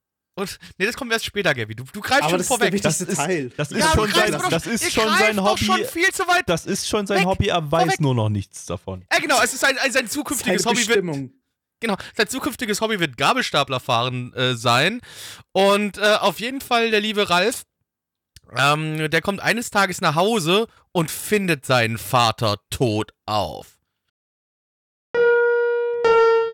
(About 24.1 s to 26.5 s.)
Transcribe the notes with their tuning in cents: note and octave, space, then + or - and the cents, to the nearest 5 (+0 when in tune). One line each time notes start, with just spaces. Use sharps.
A#4 +35
A#4 -40